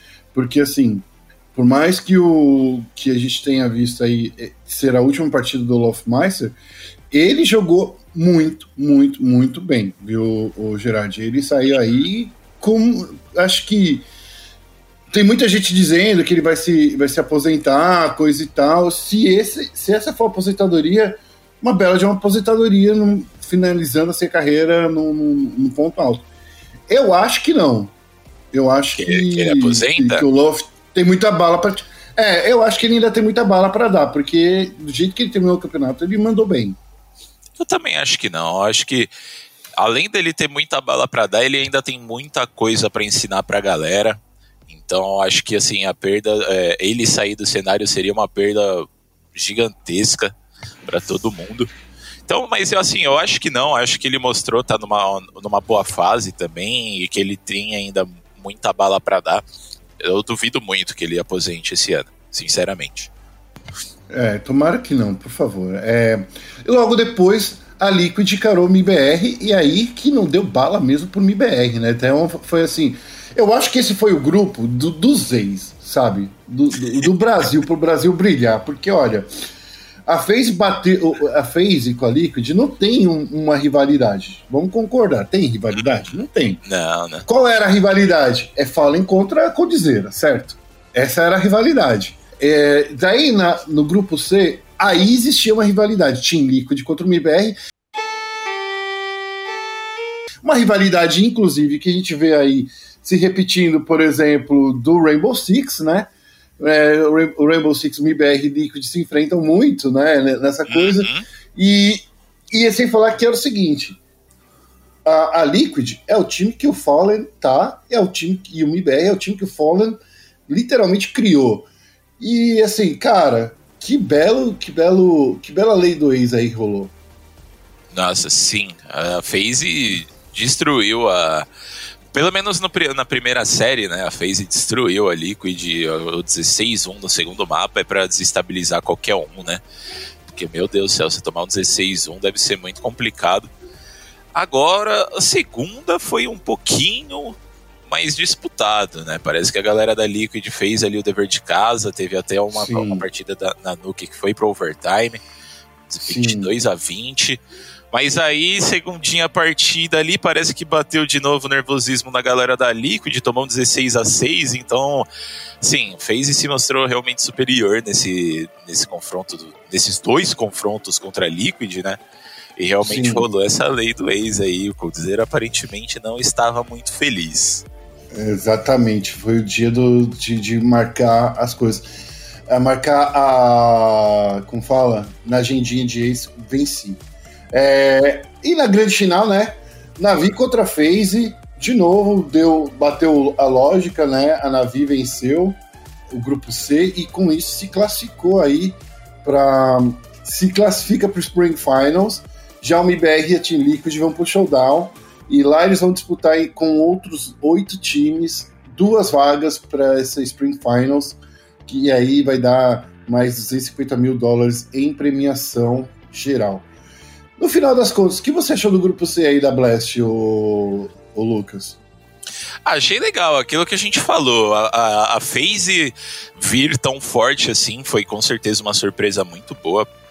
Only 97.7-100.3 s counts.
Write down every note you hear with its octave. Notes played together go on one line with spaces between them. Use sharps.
A4
G4
A4
A#4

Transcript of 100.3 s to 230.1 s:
uma rivalidade, inclusive, que a gente vê aí se repetindo, por exemplo, do Rainbow Six, né? É, o Rainbow Six, MIBR e Liquid se enfrentam muito, né? Nessa coisa. Uhum. E, e sem falar que era o seguinte: a, a, Liquid é o time que o Fallen tá, é o time e o MIBR é o time que o Fallen literalmente criou. E assim, cara, que belo, que belo, que bela lei do ex aí rolou. Nossa, sim. A FaZe destruiu a. Pelo menos no, na primeira série, né? A FaZe destruiu a Liquid. O 16-1 no segundo mapa é para desestabilizar qualquer um, né? Porque, meu Deus do céu, você tomar um 16-1 deve ser muito complicado. Agora, a segunda foi um pouquinho mais disputado, né? Parece que a galera da Liquid fez ali o dever de casa, teve até uma, uma partida da, na Nuke que foi para overtime, 22 Sim. a 20. Mas aí, segundinha partida ali, parece que bateu de novo o nervosismo na galera da Liquid, tomou um 16 a 6 então, sim, fez e se mostrou realmente superior nesse, nesse confronto, nesses dois confrontos contra a Liquid, né? E realmente sim. rolou essa lei do ex aí, o Coldzera aparentemente não estava muito feliz. Exatamente, foi o dia do, de, de marcar as coisas. É marcar a. Como fala? Na agendinha de ex, venci. É, e na grande final, né? Navi contra FaZe, de novo, deu, bateu a lógica, né? A Navi venceu o grupo C e com isso se classificou aí para se classifica para o Spring Finals. Já o MBR e a Team Liquid vão para o Showdown e lá eles vão disputar com outros oito times duas vagas para essa Spring Finals, que aí vai dar mais 250 mil dólares em premiação geral. No final das contas, o que você achou do grupo C aí da Blast, o, o Lucas? Achei legal aquilo que a gente falou. A, a, a phase vir tão forte assim foi com certeza uma surpresa muito boa.